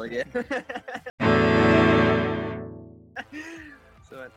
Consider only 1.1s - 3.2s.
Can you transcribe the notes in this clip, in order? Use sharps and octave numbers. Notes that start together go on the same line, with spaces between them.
E2 A2 D3 F#3 A3